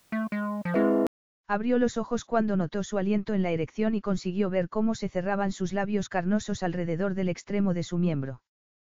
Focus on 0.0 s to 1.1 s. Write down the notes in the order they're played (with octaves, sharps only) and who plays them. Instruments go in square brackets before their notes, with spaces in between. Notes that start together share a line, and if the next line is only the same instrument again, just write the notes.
[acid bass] A3
G#3
F3
[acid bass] G#3 [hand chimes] C4 E4 G#4 B4 E5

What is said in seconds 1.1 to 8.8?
Abrió los ojos cuando notó su aliento en la erección y consiguió ver cómo se cerraban sus labios carnosos alrededor del extremo de su miembro.